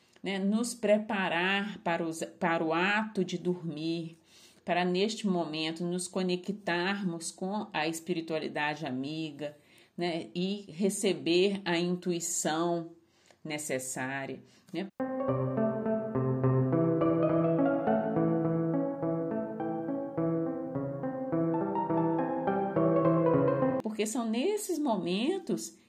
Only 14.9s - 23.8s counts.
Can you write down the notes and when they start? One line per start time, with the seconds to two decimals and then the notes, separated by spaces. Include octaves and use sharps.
15.00 C4
15.20 C#5
15.28 C3 D5
15.57 A3
15.86 A3
16.15 C3
16.44 C3
16.73 E3
17.01 E3 D5
17.23 D#5
17.29 E3
17.44 E5
17.59 C#4
17.66 F5
17.87 A3 F#5
18.16 E3
18.45 E3
18.74 C#4
19.03 E3
19.31 A3
19.60 E3 G5
19.88 C#4
20.18 E3
20.46 C4
20.75 C#3
21.03 C4
21.32 E3
21.54 A5
21.61 G3
21.75 A#5
21.90 E3
21.97 A5
22.19 C4 G#5
22.47 G3 G5
22.76 E3 C#5
22.96 C#5
23.05 E3 C5
23.26 B4
23.34 C#3
23.48 C5
23.62 C4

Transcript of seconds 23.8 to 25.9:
porque são nesses momentos